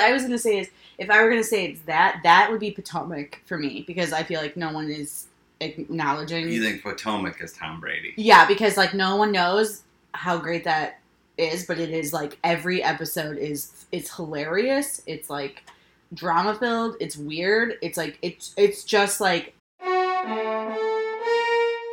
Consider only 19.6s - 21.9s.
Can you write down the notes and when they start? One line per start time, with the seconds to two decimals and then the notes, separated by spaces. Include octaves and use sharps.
19.82 F#4
20.27 A3
20.68 A4
21.20 A#4